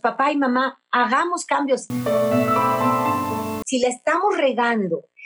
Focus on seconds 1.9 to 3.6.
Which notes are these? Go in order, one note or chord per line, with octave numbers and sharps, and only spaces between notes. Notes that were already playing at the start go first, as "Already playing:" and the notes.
Already playing: B2
A3 D5
B2 E5
E6
C4 B5 D6
B2 A5 C6
G2 A5 C6
A3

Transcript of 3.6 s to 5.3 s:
Si la estamos regando,